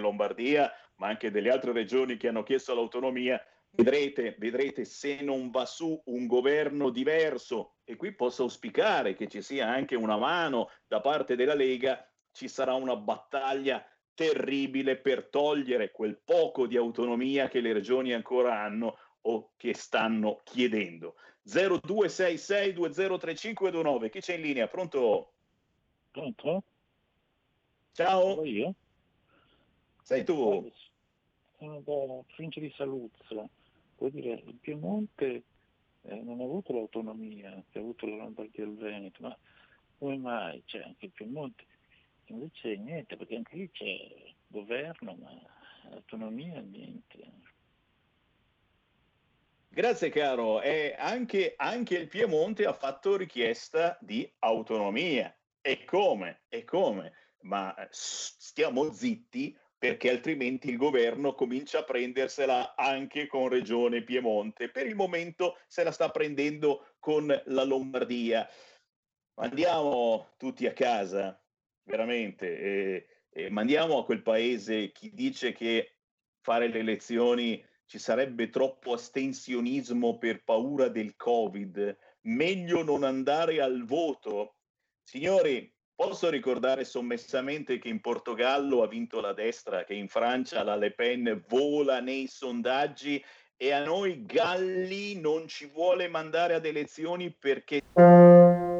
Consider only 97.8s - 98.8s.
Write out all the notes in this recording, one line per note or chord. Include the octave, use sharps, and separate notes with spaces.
F3